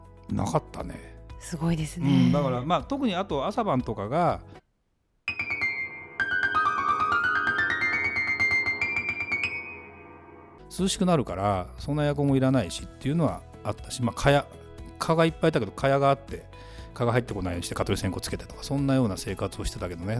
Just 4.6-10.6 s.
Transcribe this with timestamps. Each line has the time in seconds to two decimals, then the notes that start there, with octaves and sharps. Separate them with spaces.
5.28 D#7
5.39 D7
5.50 C#7
5.61 C7
6.20 G6
6.31 F#6
6.43 G6
6.55 D#6
6.65 D6
6.78 C#6
6.89 D6
7.00 D#6
7.12 F6
7.24 F#6
7.35 G6
7.47 G6
7.58 A6
7.70 A#6
7.81 C7
7.93 C#7
8.04 C#7
8.16 C7
8.27 C7
8.40 C7
8.51 C7
8.66 C7
8.81 D7
8.96 D7
9.09 D7
9.20 D7
9.32 C#7
9.44 D#7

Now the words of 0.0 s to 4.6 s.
なかったね。すごいですね、うん、だからまあ特にあと朝晩とかが